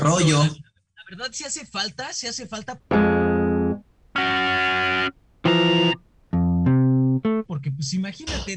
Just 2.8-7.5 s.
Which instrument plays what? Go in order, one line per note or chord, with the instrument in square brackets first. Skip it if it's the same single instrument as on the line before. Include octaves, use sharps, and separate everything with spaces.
[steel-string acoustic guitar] F2 G#3
[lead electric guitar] C#4 F#4
[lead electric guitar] C3 A#5 [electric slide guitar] E3 F3
[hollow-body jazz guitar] F2
C3
A3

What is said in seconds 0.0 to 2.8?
rollo. La verdad sí hace falta, sí hace falta